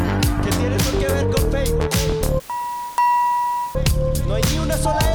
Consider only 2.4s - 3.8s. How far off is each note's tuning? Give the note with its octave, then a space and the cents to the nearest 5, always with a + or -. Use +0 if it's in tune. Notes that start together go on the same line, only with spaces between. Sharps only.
B5 -35
B5 -30